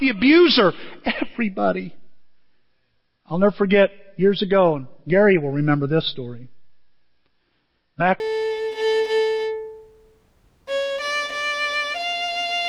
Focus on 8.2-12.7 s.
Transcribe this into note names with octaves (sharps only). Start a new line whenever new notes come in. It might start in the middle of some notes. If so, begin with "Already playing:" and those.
Already playing: A4
A4
A4
C#5
D5
D5
F5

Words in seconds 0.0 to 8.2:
the abuser? Everybody. I'll never forget years ago, and Gary will remember this story. Back